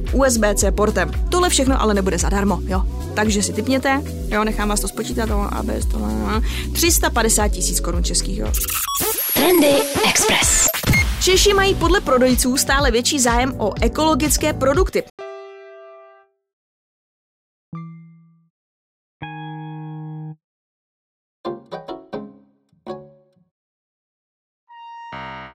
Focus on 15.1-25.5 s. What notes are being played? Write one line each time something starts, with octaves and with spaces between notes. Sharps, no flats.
G4 E5
E3 D6 C7
D#3 G#5
C#2 A#3 C#4 F4 G4 C5
G#4 B4 C#5 D#5 F#5 G5
C#4 E4 F#4 A4 A#4
G#2 C#3 G#3 C4 D#4
D2 F#4 C#5 G#5
A#5
C2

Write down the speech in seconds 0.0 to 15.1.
USB-C portem. Tohle všechno ale nebude zadarmo, jo. Takže si typněte, jo, nechám vás to spočítat, to ABS, to 350 tisíc korun českých, jo. Trendy Express. Češi mají podle prodejců stále větší zájem o ekologické produkty.